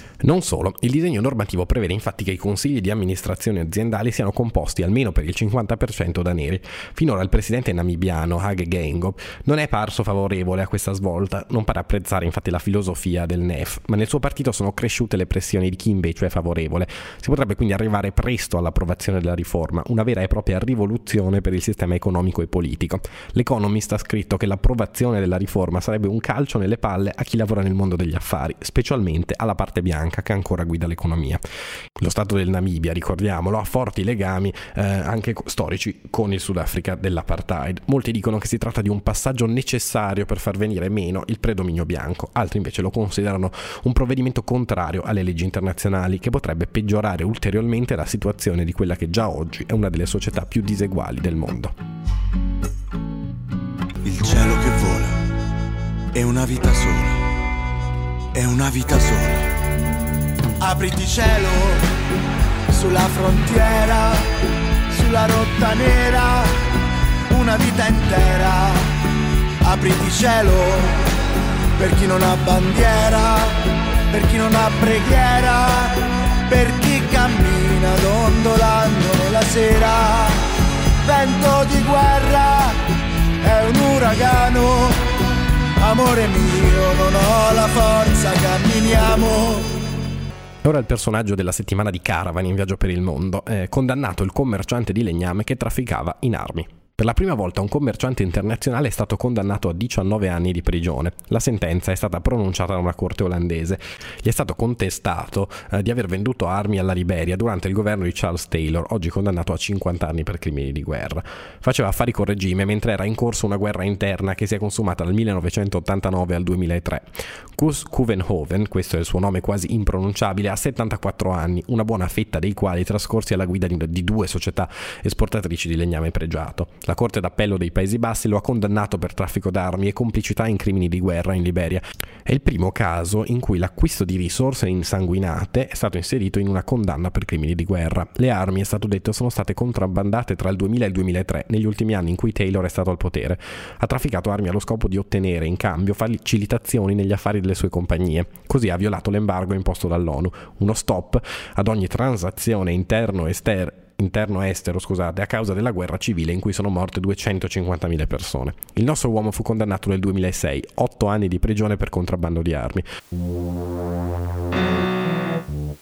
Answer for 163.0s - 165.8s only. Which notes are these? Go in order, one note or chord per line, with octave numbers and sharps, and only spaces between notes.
F2
B1 F#3
E3
D2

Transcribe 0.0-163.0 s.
Non solo, il disegno normativo prevede infatti che i consigli di amministrazione aziendali siano composti almeno per il 50% da neri. Finora il presidente namibiano Hage Geingob non è parso favorevole a questa svolta, non pare apprezzare infatti la filosofia del NEF, ma nel suo partito sono cresciute le pressioni di chi invece è favorevole. Si potrebbe quindi arrivare presto all'approvazione della riforma, una vera e propria rivoluzione per il sistema economico e politico. L'Economist ha scritto che l'approvazione della riforma sarebbe un calcio nelle palle a chi lavora nel mondo degli affari, specialmente alla parte bianca che ancora guida l'economia. Lo Stato del Namibia, ricordiamolo, ha forti legami eh, anche storici con il Sudafrica dell'apartheid. Molti dicono che si tratta di un passaggio necessario per far venire meno il predominio bianco, altri invece lo considerano un provvedimento contrario alle leggi internazionali che potrebbe peggiorare ulteriormente la situazione di quella che già oggi è una delle società più diseguali del mondo. Il cielo che vola è una vita sola, è una vita sola apriti cielo sulla frontiera, sulla rotta nera, una vita intera. Apriti cielo per chi non ha bandiera, per chi non ha preghiera, per chi cammina dondolando nella sera. Vento di guerra è un uragano, amore mio, non ho la forza, camminiamo ora il personaggio della settimana di Caravan in viaggio per il mondo, eh, condannato il commerciante di legname che trafficava in armi. Per la prima volta un commerciante internazionale è stato condannato a 19 anni di prigione. La sentenza è stata pronunciata da una corte olandese. Gli è stato contestato eh, di aver venduto armi alla Liberia durante il governo di Charles Taylor, oggi condannato a 50 anni per crimini di guerra. Faceva affari col regime mentre era in corso una guerra interna che si è consumata dal 1989 al 2003. Kus Kuvenhoven, questo è il suo nome quasi impronunciabile, ha 74 anni, una buona fetta dei quali trascorsi alla guida di due società esportatrici di legname pregiato. La Corte d'Appello dei Paesi Bassi lo ha condannato per traffico d'armi e complicità in crimini di guerra in Liberia. È il primo caso in cui l'acquisto di risorse insanguinate è stato inserito in una condanna per crimini di guerra. Le armi, è stato detto, sono state contrabbandate tra il 2000 e il 2003, negli ultimi anni in cui Taylor è stato al potere. Ha trafficato armi allo scopo di ottenere in cambio facilitazioni negli affari delle sue compagnie. Così ha violato l'embargo imposto dall'ONU, uno stop ad ogni transazione interno-esterna interno-estero, scusate, a causa della guerra civile in cui sono morte 250.000 persone. Il nostro uomo fu condannato nel 2006, 8 anni di prigione per contrabbando di armi.